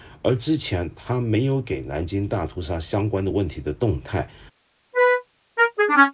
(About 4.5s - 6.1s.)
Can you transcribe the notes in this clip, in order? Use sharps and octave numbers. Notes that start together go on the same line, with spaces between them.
B4
A#4
G#4
D4
C#4